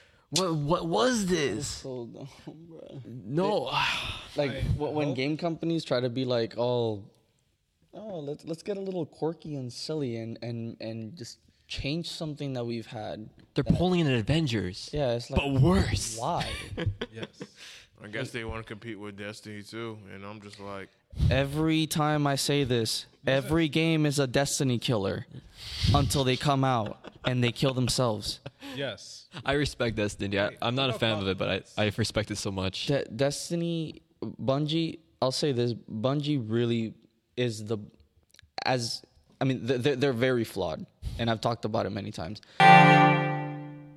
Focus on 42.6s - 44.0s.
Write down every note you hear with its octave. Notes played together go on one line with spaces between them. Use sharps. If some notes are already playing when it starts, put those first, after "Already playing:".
Already playing: D3 F3 D4 G4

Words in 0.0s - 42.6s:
What what was this? So dumb, bro. No, Like I wh- when hope- game companies try to be like, oh, oh, let's let's get a little quirky and silly and and and just change something that we've had. they're pulling in Avengers. Yeah, it's like but worse. why? yes. I guess they want to compete with Destiny too, and I'm just like, Every time I say this, every game is a Destiny killer until they come out and they kill themselves. Yes. I respect Destiny. I, I'm not a fan of it, but I, I respect it so much. De- Destiny, Bungie. I'll say this: Bungie really is the as I mean they're, they're very flawed, and I've talked about it many times.